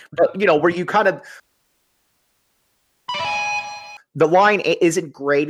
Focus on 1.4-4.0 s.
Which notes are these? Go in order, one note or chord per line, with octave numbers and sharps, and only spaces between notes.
B5
D5
E5
G#5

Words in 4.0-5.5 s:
the line isn't great.